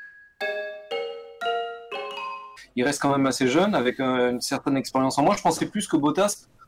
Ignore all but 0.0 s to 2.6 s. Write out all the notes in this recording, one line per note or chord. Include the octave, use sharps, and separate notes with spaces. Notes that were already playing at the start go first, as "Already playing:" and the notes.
Already playing: G#6
G#4 D#5 G5 G#6
A#4 C#5 G5
A#4 F5 F6
G#4 C#5 G5 C6
C6
A#5